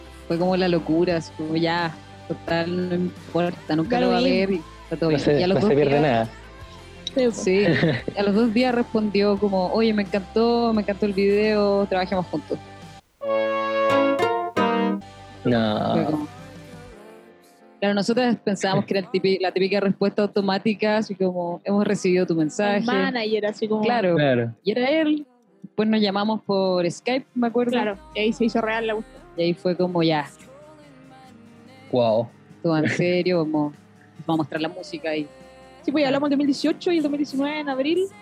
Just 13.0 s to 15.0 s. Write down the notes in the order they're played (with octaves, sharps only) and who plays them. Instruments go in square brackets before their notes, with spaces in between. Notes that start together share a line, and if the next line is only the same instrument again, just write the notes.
[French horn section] A2 C#5
[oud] C#4 E4
F4 A#4
[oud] G3 D#4 B4 [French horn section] A#3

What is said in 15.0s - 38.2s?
No. Claro, nosotros pensábamos que era la típica respuesta automática, así como hemos recibido tu mensaje. El manager, así como. Claro, Y era él. Después nos llamamos por Skype, me acuerdo. Claro, y ahí se hizo real la búsqueda. Y ahí fue como ya. Wow. Todo en serio, vamos, vamos a mostrar la música ahí. Sí, pues ya hablamos de 2018 y el 2019 en abril